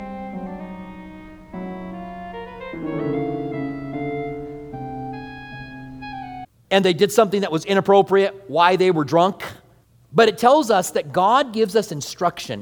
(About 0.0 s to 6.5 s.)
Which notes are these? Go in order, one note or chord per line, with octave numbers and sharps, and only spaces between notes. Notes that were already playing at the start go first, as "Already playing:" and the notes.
Already playing: G3 G#3 C4
F#3 C4
D4
D#4
F#3 E4
F4
A#4
B4
C5
E3
D#3
C#5
D3
C#3 E5
F5
C#3 E5
D3 F5
C3 G5
G#5
C3
G#5
G5
F#5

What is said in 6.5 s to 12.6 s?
and they did something that was inappropriate, why they were drunk. But it tells us that God gives us instruction.